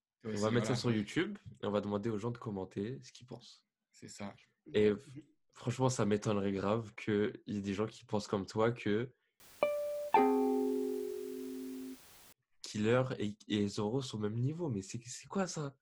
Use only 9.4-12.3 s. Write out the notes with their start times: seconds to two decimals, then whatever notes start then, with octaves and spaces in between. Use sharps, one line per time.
9.63 D5
10.14 C4 F#4 G#4 G5 A5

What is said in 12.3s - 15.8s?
Killer et, Zoro sont au même niveau. Mais c'est c'est quoi ça?